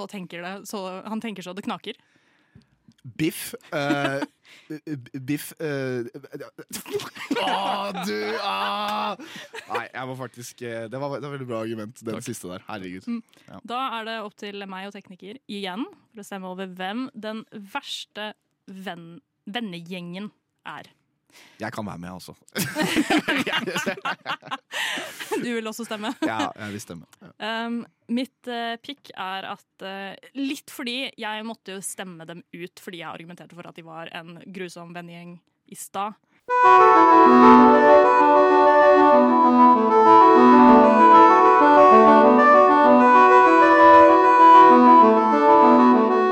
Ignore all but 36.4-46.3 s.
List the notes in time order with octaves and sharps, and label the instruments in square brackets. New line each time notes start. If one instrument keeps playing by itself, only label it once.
[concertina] B4
F#4
A4
E4
F#4
B3
A4
D4
D5
F#4
B4
D4
F#4
D4
D5
F#4
D4
B3
E4
B3
E4
A3
A4
E4
F#4
B3
D4
A3
B4
E4
A4
F#4
B4
D4
F#4
A3
D4
B3
D5
F#4
D4
B3
B4
F#4
B4
E4
D5
E4
B4
F#4
B4
E4
F#4
B3
E4
A3
A4
D4
E4
B3
F#4
A3
F#4